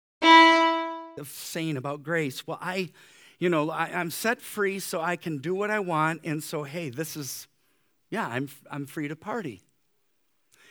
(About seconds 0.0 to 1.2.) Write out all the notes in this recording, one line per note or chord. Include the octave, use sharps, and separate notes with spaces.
E4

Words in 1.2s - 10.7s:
of saying about grace, well, I, you know, I, am set free so I can do what I want. And so, hey, this is, yeah, I'm, I'm free to party.